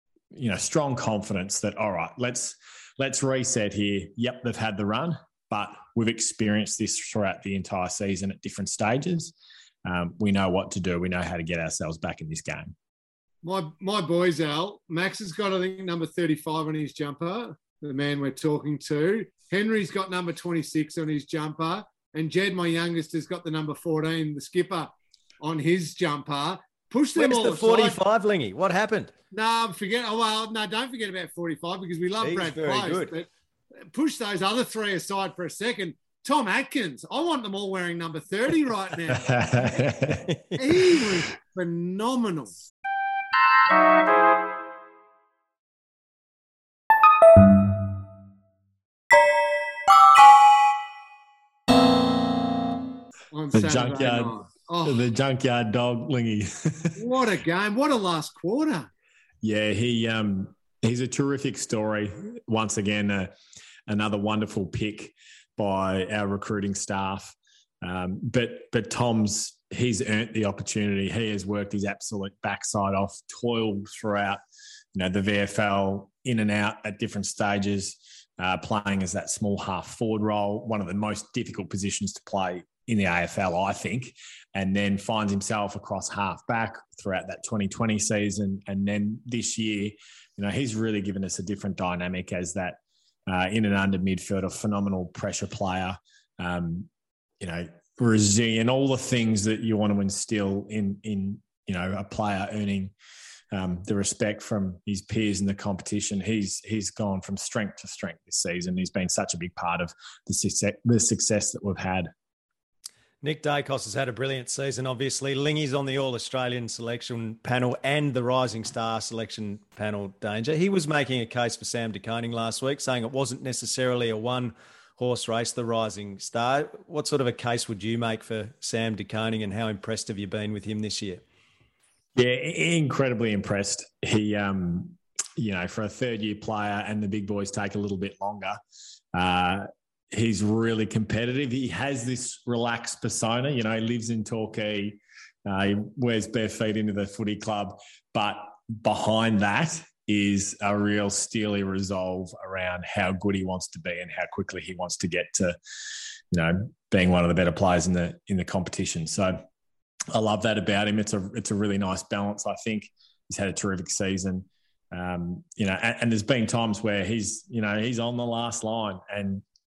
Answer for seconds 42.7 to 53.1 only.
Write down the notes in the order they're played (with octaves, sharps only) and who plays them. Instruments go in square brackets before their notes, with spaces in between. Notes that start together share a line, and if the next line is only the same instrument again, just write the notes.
[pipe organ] G5
A5 A#5 C6 E6 F#6 G6
F#3 D#4 E5 C#6
E4 G#4 C5
[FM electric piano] A5
D#6
E5
G2
[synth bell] D5 A#5 B6
G5 D6 E6
G#5 C#6 B6 D#7 F#7
[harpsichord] F2 A#2 A#3 B3 E4 A5